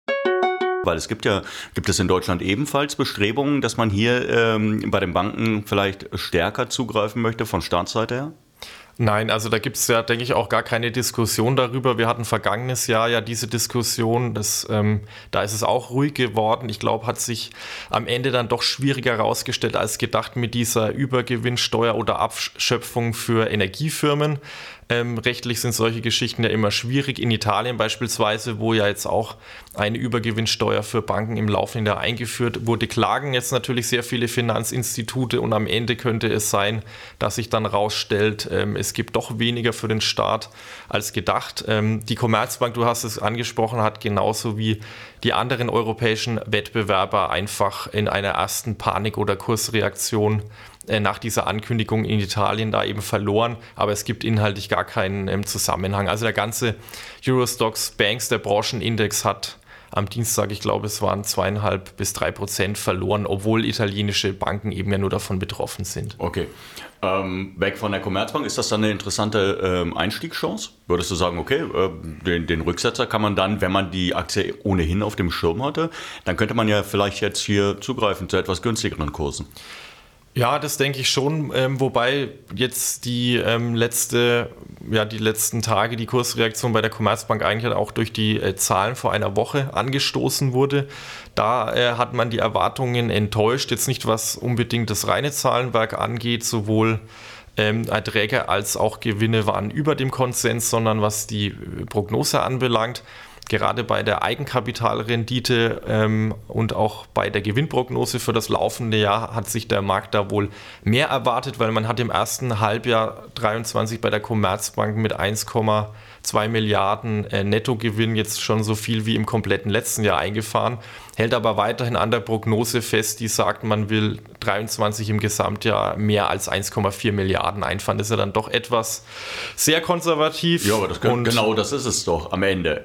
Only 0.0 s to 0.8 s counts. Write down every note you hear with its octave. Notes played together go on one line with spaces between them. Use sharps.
C#5
F#4
F#5
F#4